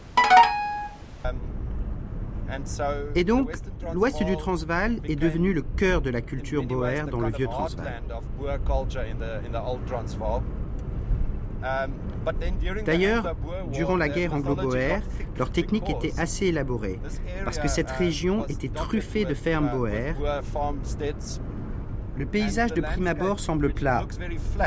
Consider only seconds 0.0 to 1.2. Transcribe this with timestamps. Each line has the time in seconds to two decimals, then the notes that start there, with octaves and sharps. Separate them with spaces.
0.17 B5
0.24 G#5
0.30 F#5
0.37 A#5
0.43 G#5